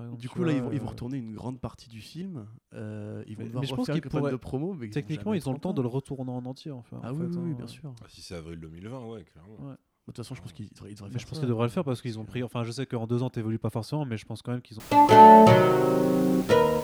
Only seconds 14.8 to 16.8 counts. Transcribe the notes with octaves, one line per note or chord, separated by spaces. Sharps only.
D4
F#3 A3 D4
C3 D#3 F#3
D#2 A#4 B4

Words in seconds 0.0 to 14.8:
exemple. Du coup, là, ils vont, ils vont euh, retourner une grande partie du film. Euh, ils vont Mais- devoir mais je pense campagne pourraient- de promo. mais Techniquement, ils ont le temps de le retourner en entier, en fait. Ah en oui, fait, oui, oui, hein. bien sûr. Ah, si c'est avril 2020, ouais, clairement. Ouais. De toute façon, je pense qu'ils devraient, Mais je pense qu'ils devraient le faire parce qu'ils ont pris. Enfin, je sais qu'en deux ans, t'évolues pas forcément, mais je pense quand même qu'ils